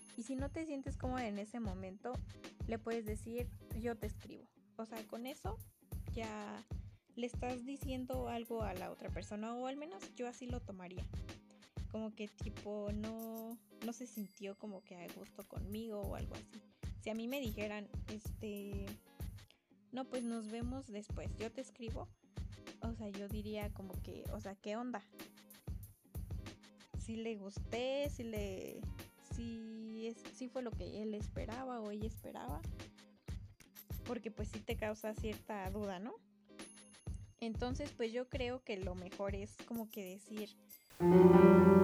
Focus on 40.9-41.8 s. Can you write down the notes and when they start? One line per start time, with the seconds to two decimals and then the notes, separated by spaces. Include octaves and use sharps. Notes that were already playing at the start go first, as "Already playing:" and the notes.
41.00 F3
41.11 F#3
41.22 G3
41.33 G3
41.44 F#3
41.58 G3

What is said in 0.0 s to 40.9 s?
Y si no te sientes cómoda en ese momento, le puedes decir, yo te escribo. O sea, con eso ya le estás diciendo algo a la otra persona, o al menos yo así lo tomaría. Como que tipo no, no se sintió como que a gusto conmigo o algo así. Si a mí me dijeran, este, no, pues nos vemos después, yo te escribo. O sea, yo diría como que, o sea, ¿qué onda? Si le gusté, si le, si, es, si fue lo que él esperaba o ella esperaba. Porque pues sí te causa cierta duda, ¿no? Entonces, pues yo creo que lo mejor es como que decir,